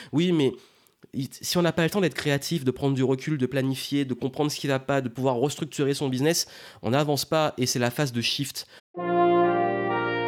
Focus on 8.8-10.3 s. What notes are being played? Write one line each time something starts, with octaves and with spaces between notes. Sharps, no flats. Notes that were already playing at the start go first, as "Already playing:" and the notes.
A#1 A#2 F3 F4
G3 G4
A#3 A#4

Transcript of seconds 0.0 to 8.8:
Oui mais si on n'a pas le temps d'être créatif, de prendre du recul, de planifier, de comprendre ce qui va pas, de pouvoir restructurer son business, on n'avance pas et c'est la phase de shift.